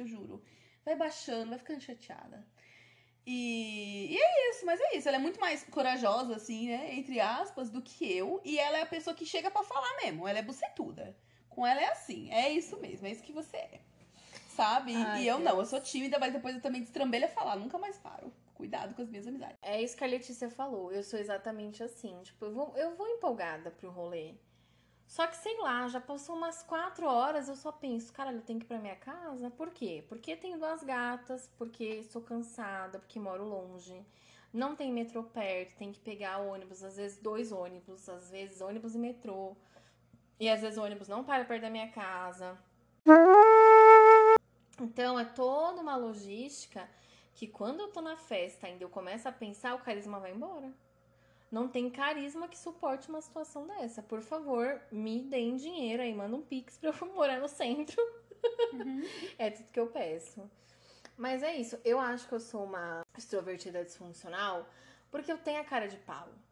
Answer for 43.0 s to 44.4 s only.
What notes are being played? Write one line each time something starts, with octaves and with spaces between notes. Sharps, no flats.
D#4
E4
F#4
G#4
A4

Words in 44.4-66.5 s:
Então é toda uma logística que quando eu tô na festa ainda eu começo a pensar, o carisma vai embora. Não tem carisma que suporte uma situação dessa. Por favor, me deem dinheiro aí, manda um pix pra eu morar no centro. é tudo que eu peço. Mas é isso. Eu acho que eu sou uma extrovertida disfuncional porque eu tenho a cara de pau.